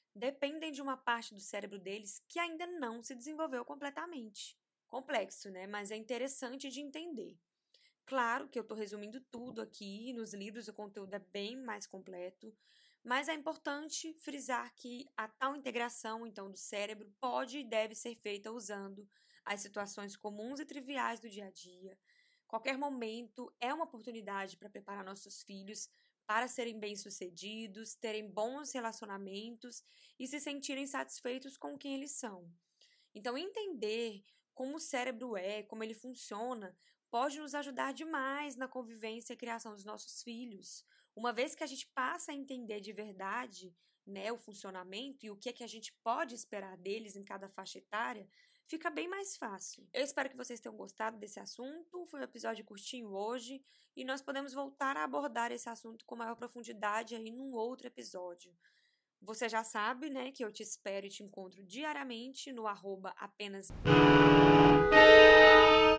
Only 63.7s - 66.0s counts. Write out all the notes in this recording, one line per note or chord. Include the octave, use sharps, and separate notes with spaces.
D3 E3 G#4 B4
D#4 A4 D#5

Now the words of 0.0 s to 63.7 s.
dependem de uma parte do cérebro deles que ainda não se desenvolveu completamente. Complexo, né? Mas é interessante de entender. Claro que eu estou resumindo tudo aqui, nos livros o conteúdo é bem mais completo, mas é importante frisar que a tal integração, então, do cérebro pode e deve ser feita usando as situações comuns e triviais do dia a dia. Qualquer momento é uma oportunidade para preparar nossos filhos para serem bem-sucedidos, terem bons relacionamentos e se sentirem satisfeitos com quem eles são. Então, entender como o cérebro é, como ele funciona, pode nos ajudar demais na convivência e criação dos nossos filhos. Uma vez que a gente passa a entender de verdade né, o funcionamento e o que é que a gente pode esperar deles em cada faixa etária, fica bem mais fácil. Eu espero que vocês tenham gostado desse assunto. Foi um episódio curtinho hoje e nós podemos voltar a abordar esse assunto com maior profundidade aí num outro episódio. Você já sabe, né, que eu te espero e te encontro diariamente no arroba apenas